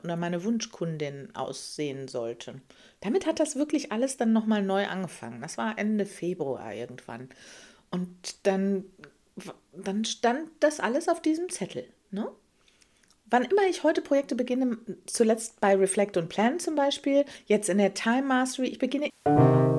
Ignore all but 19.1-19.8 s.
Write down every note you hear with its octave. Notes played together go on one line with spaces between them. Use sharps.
D3
C3 D#3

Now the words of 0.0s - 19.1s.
oder meine Wunschkundin aussehen sollte. Damit hat das wirklich alles dann nochmal neu angefangen. Das war Ende Februar irgendwann. Und dann, dann stand das alles auf diesem Zettel. Ne? Wann immer ich heute Projekte beginne, zuletzt bei Reflect und Plan zum Beispiel, jetzt in der Time Mastery, ich beginne